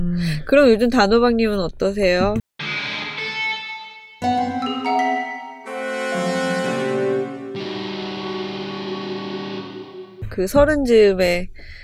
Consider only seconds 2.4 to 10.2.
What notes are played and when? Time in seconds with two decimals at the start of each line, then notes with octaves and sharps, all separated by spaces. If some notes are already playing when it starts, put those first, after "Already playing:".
2.61 D3 G#3
3.19 A4
4.22 B3 F#5
4.37 C4
4.62 G#4 E6
4.85 E5 F#5 A#5
4.99 B6
5.66 A3 C4 F#4
6.12 F2 F#3 F5
6.64 A#2 C#3 G3
7.56 G3 D#4 F#4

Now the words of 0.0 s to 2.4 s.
음. 그럼 요즘 단호박님은 어떠세요?